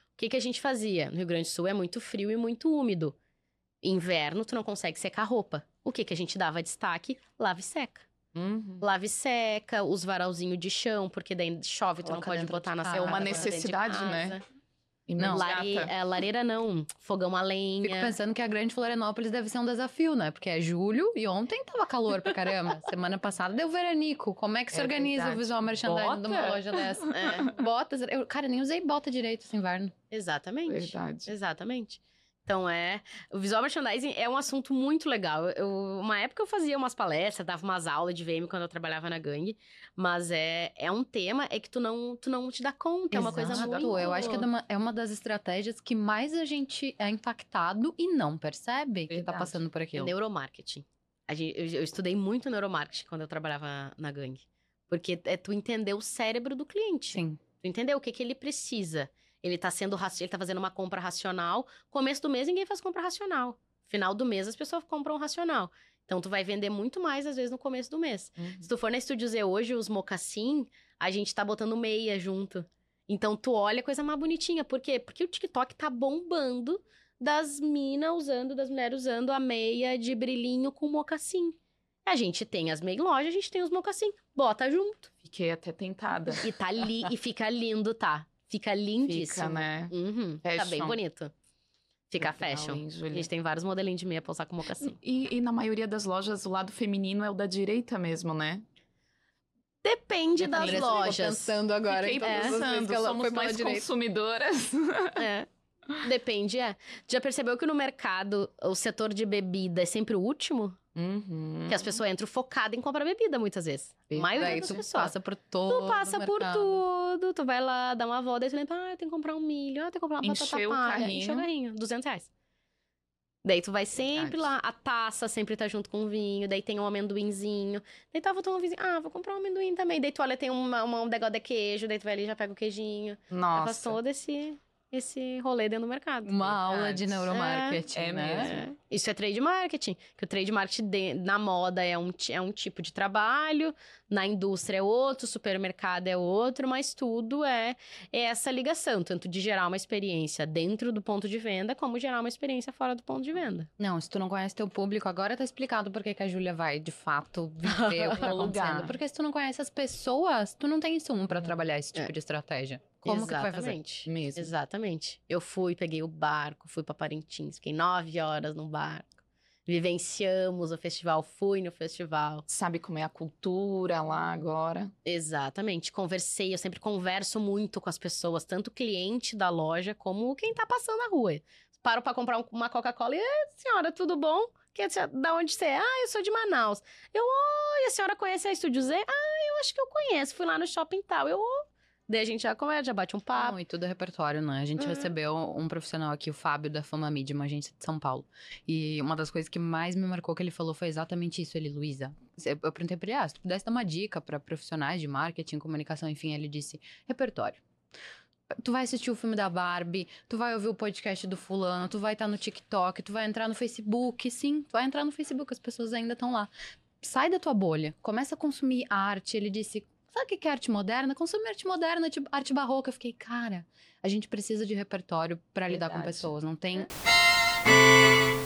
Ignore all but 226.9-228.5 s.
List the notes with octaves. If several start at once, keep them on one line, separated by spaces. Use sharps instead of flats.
F5 A#5 C6 E6
C3 A4 B5 C#6 D6 F#6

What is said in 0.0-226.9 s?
que, que a gente fazia? No Rio Grande do Sul é muito frio e muito úmido. Inverno, tu não consegue secar roupa. O que, que a gente dava destaque? Lave e seca. Uhum. Lave e seca, os varalzinhos de chão, porque daí chove, tu não Coloca pode dentro botar na casa. sala. É uma necessidade, né? Não, Lare... É, lareira não, fogão a Fico lenha. pensando que a Grande Florianópolis deve ser um desafio, né? Porque é julho e ontem tava calor pra caramba. Semana passada deu veranico. Como é que se É organiza verdade. o visual merchandising de uma Bota? loja dessa? É, Botas. Eu, cara, nem usei bota direito esse inverno. exatamente. Verdade. Exatamente. Então é. O visual merchandising é um assunto muito legal. Eu, uma época eu fazia umas palestras, dava umas aulas de VM quando eu trabalhava na gangue. Mas é, é um tema é que tu não, tu não te dá conta. É uma coisa Exato. muito. Eu acho que é uma, é uma das estratégias que mais a gente é impactado e não percebe que tá Verdade. passando por É aquilo. neuromarketing. A gente- eu, eu estudei muito neuromarketing quando eu trabalhava na gangue. Porque é tu entender o cérebro do cliente. Sim. Tu entendeu o que, que ele precisa. Ele tá sendo ele tá fazendo uma compra racional. Começo do mês ninguém faz compra racional. Final do mês as pessoas compram racional. Então tu vai vender muito mais às vezes no começo do mês. Uhum. Se tu for na Estúdio Z hoje, os mocassim, a gente tá botando meia junto. Então tu olha coisa mais bonitinha. Por quê? Porque o TikTok tá bombando das minas usando, das mulheres usando a meia de brilhinho com mocassim. A gente tem as main lojas, a gente tem os mocassim. Bota junto. Fiquei até tentada. E tá li e fica lindo, tá? Fica lindíssimo. Fica, né? Uhum, tá Fashion. bem bonito. Fica Legal, fashion. hein, A gente tem vários modelinhos de meia pra usar com mocassim. E, e na maioria das lojas, o lado feminino é o da direita mesmo, né? Depende das lojas. pensando agora. Fiquei então, pensando, ela somos mais consumidoras. É. Depende, é. Já percebeu que no mercado o setor de bebida é sempre o último? Uhum. Que as pessoas entram focadas em comprar bebida muitas vezes. A maioria Daí das tu pessoas. passa por todo Tu passa o por tudo, tu vai lá dar uma volta, aí tu lembra, ah, tenho que comprar um milho, ah, tenho que comprar uma batata Encheu o palha. carrinho. Encheu o carrinho, 200 reais. Daí tu vai sempre Verdade. lá, a taça sempre tá junto com o vinho, daí tem um amendoinzinho. Daí tu, ah, vou tomar um vinho, ah, vou comprar um amendoim também. Daí tu olha, tem uma, uma, um negócio de queijo, daí tu vai ali e já pega o queijinho. Aí Faz Nossa. todo esse, esse rolê dentro do mercado. Uma aula de neuromarketing, É, é né? mesmo. É. Isso é trade marketing. Que o trade marketing de- na moda é um, é um tipo de trabalho, na indústria é outro, supermercado é outro, mas tudo é, é essa ligação, tanto de gerar uma experiência dentro do ponto de venda, como gerar uma experiência fora do ponto de venda. Não, se tu não conhece teu público, agora tá explicado por que que a Júlia vai, de fato, viver o que tá acontecendo. Porque se tu não conhece as pessoas, tu não tem insumo pra trabalhar esse tipo É. de estratégia. Como que tu vai fazer? Exatamente. Mesmo. Exatamente. Eu fui, peguei o barco, fui pra Parintins, fiquei nove horas no barco. Vivenciamos o festival, fui no festival. Sabe como é a cultura lá agora? Exatamente. Conversei, eu sempre converso muito com as pessoas, tanto o cliente da loja como quem tá passando na rua. Paro pra comprar um- uma Coca-Cola e, "Ah, senhora, tudo bom? Que, é da onde você é? Ah, eu sou de Manaus. Eu, oi, a senhora conhece a Estúdio Z? Ah, eu acho que eu conheço, fui lá no shopping tal. Eu, "Oh." Daí a gente já conversa, já bate um papo. Não, e tudo é repertório, né? A gente Uhum. recebeu um profissional aqui, o Fábio da Fama Media, uma agência de São Paulo. E uma das coisas que mais me marcou que ele falou foi exatamente isso. Ele, Luísa, eu perguntei pra ele, ah, se tu pudesse dar uma dica pra profissionais de marketing, comunicação, enfim, ele disse, repertório. Tu vai assistir o filme da Barbie, tu vai ouvir o podcast do fulano, tu vai estar no TikTok, tu vai entrar no Facebook, sim, tu vai entrar no Facebook, as pessoas ainda estão lá. Sai da tua bolha, começa a consumir arte. Ele disse, sabe o que é arte moderna? Consumir arte moderna, tipo, arte barroca. Eu fiquei, cara, a gente precisa de repertório pra lidar com pessoas, não tem É.